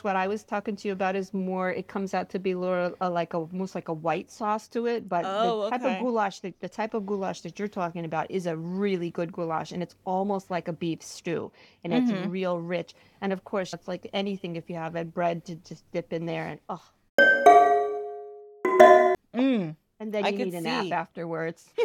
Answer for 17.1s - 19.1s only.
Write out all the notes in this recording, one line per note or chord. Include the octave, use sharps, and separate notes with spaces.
C#5
G#4 F5
F#4
F#4 D#5 F5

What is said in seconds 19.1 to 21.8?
Mm. And then you I need a see. nap afterwards.